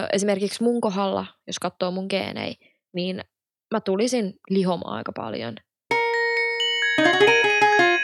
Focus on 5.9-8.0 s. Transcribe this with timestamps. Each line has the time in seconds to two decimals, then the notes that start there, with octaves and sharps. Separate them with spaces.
5.91 A#4 C#7
6.14 A#6
6.37 C#7
6.60 F#7
6.82 G#6
6.98 D#4
7.04 F4 G#6
7.13 F#4
7.20 G#4
7.27 A#4 D#7
7.44 G#4
7.50 D#7
7.61 G#4
7.72 G#6
7.79 F4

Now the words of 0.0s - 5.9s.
esimerkiksi mun kohdalla, jos katsoo mun geenei, niin mä tulisin lihomaan aika paljon.